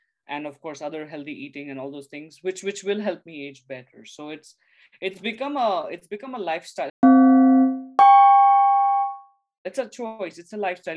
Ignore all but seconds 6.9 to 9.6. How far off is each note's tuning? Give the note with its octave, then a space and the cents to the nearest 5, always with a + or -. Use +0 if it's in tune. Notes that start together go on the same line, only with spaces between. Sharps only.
C4 +0 F5 +0
G5 +30 C#6 +0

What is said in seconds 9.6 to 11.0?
It's a choice. It's a lifestyle.